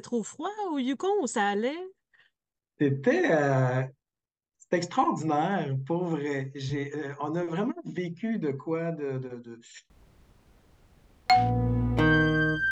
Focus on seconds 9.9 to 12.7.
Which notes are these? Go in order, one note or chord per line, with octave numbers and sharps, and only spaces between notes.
A#1 B3 F#5
D#3 G6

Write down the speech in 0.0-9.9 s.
trop froid au Yukon ou ça allait? C'était c'était extraordinaire, pour vrai. On a vraiment vécu de quoi de, de,